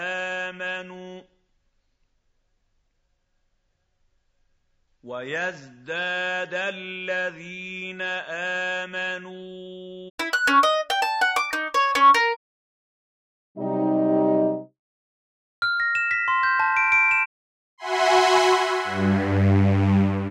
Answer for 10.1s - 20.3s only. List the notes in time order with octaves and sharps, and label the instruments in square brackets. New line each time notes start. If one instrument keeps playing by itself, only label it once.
[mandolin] E4
F#6
C#4
D#5
G5
A5
F#5
D6
D#4
C#5
C#4
A#4
[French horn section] C3 F#3 G3 D#4
[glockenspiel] F6
A#6
E7
B6
C6
G6
A5
D7
D7
E7
[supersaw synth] F#4 E5 F#5 G#5 B5 C6
G2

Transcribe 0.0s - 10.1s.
آمَنُوا وَيَزْدَادَ الَّذِينَ آمَنُوا